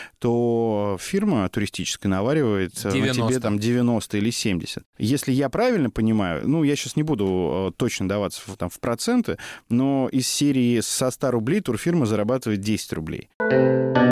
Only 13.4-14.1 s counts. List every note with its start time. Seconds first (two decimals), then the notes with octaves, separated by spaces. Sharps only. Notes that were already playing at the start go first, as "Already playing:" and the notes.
Already playing: A3 B4
13.51 C3
13.95 B2 D4